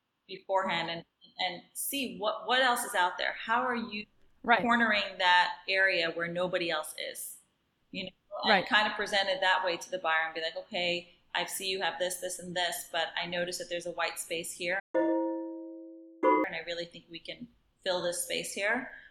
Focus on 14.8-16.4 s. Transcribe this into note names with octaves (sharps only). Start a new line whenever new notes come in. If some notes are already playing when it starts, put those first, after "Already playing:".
E4 C5 D#5
D#4 F#4 A4 C5 B5 C#6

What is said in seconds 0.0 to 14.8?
beforehand and, and see what, what else is out there. How are you Right. cornering that area where nobody else is? You know, Right. kind of present it that way to the buyer and be like, okay, I see you have this, this, and this, but I notice that there's a white space here,